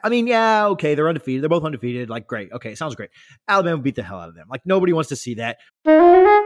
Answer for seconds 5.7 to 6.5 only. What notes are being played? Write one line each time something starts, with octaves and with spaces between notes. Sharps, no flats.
D#4
F4
F#4
G#4